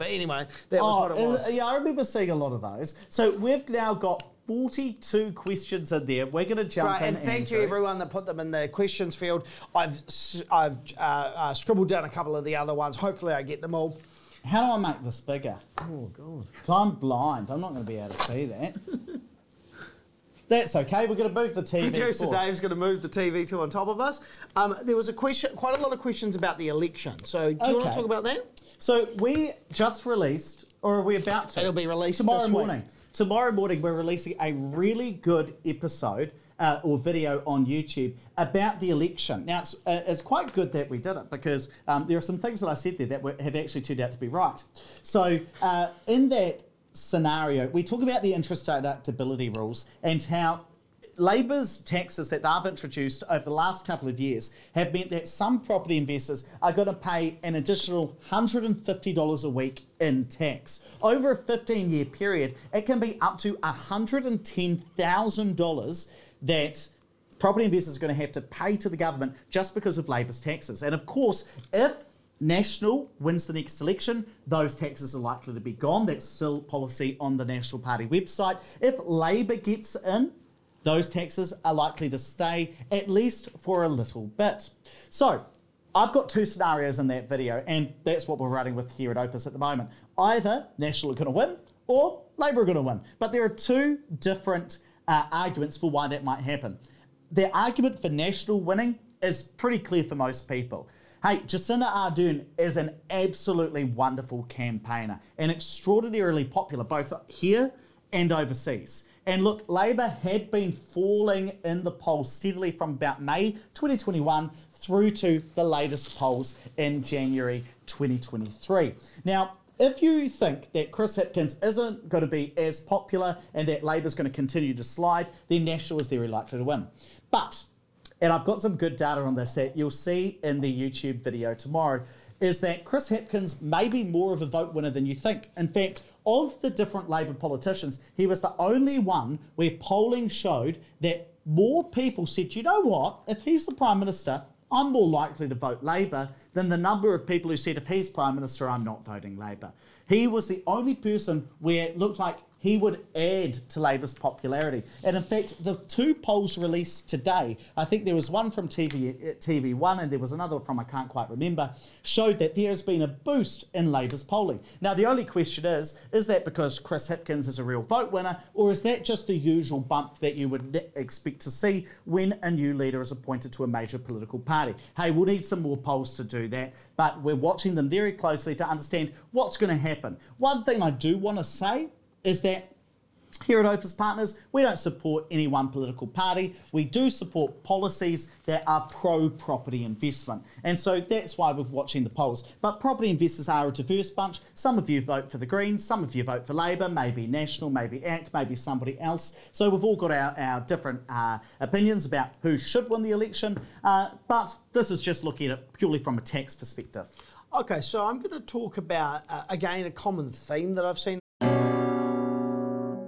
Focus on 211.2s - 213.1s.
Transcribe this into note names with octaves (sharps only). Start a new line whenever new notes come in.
B2 G3 C#4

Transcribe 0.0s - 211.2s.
But anyway, that was what it was. yeah, I remember seeing a lot of those. So we've now got 42 questions in there. We're going to jump Right, in. and thank you everyone that put them in the questions field. I've s- I've uh, uh, scribbled down a couple of the other ones. Hopefully, I get them all. How do I make this bigger? Oh God. I'm blind. I'm not going to be able to see that. That's okay. We're going to move the TV. Producer forward. Dave's going to move the TV to on top of us. Um, there was a question, quite a lot of questions about the election. So do you want to talk about that? So we just released, or are we about to? It'll be released tomorrow this week. Tomorrow morning, we're releasing a really good episode uh, or video on YouTube about the election. Now, it's, uh, it's quite good that we did it because um, there are some things that I said there that were, have actually turned out to be right. So, uh, in that scenario, we talk about the interest deductibility rules and how Labor's taxes that they've introduced over the last couple of years have meant that some property investors are going to pay an additional $150 a week in tax. Over a 15 year period, it can be up to $110,000 that property investors are going to have to pay to the government just because of Labor's taxes. And of course, if National wins the next election, those taxes are likely to be gone. That's still policy on the National Party website. If Labor gets in, those taxes are likely to stay at least for a little bit. So, I've got two scenarios in that video, and that's what we're running with here at Opus at the moment. Either National are going to win, or Labor are going to win. But there are two different uh, arguments for why that might happen. The argument for National winning is pretty clear for most people. Hey, Jacinda Ardern is an absolutely wonderful campaigner and extraordinarily popular both here and overseas. And look, Labor had been falling in the polls steadily from about May 2021 through to the latest polls in January 2023. Now, if you think that Chris Hipkins isn't going to be as popular and that Labor's going to continue to slide, then National is very likely to win. But and I've got some good data on this that you'll see in the YouTube video tomorrow, is that Chris Hipkins may be more of a vote winner than you think. In fact, of the different Labor politicians, he was the only one where polling showed that more people said, you know what, if he's the Prime Minister, I'm more likely to vote Labor than the number of people who said, if he's Prime Minister, I'm not voting Labor. He was the only person where it looked like he would add to Labor's popularity. And in fact, the two polls released today, I think there was one from TV, uh, TV1 and there was another from I can't quite remember, showed that there has been a boost in Labor's polling. Now, the only question is is that because Chris Hipkins is a real vote winner, or is that just the usual bump that you would expect to see when a new leader is appointed to a major political party? Hey, we'll need some more polls to do that, but we're watching them very closely to understand what's going to happen. One thing I do want to say is that here at Opus Partners, we don't support any one political party. We do support policies that are pro property investment. And so that's why we're watching the polls. But property investors are a diverse bunch. Some of you vote for the Greens, some of you vote for Labor, maybe National, maybe ACT, maybe somebody else. So we've all got our, our different uh, opinions about who should win the election. Uh, but this is just looking at it purely from a tax perspective. Okay, so I'm going to talk about, uh, again, a common theme that I've seen